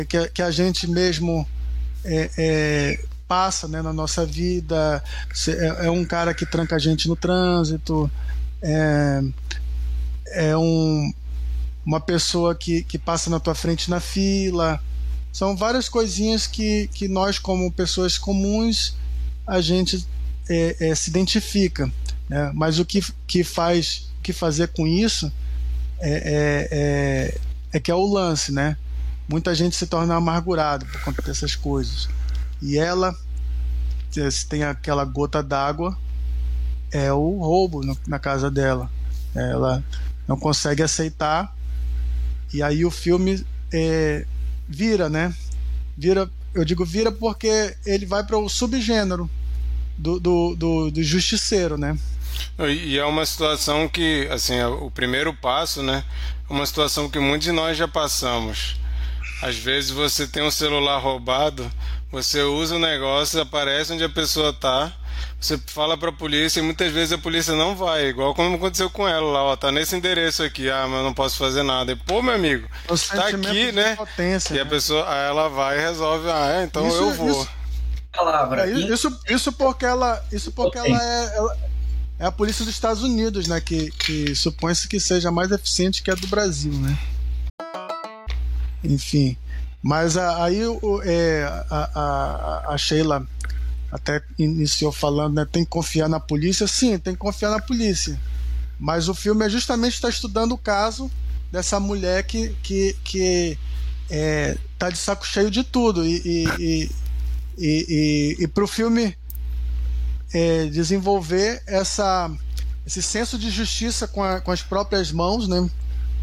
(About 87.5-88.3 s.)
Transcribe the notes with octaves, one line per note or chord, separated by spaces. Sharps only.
E4
F#3 D#5
E4 E5
A3